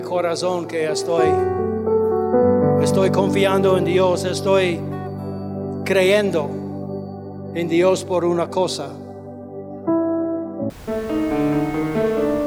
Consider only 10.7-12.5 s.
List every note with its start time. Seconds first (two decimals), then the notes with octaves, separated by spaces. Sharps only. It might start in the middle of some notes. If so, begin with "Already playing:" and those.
10.87 A3
11.09 D#4
11.31 D3
11.52 D#4
11.74 D#3
11.95 A3
12.17 D4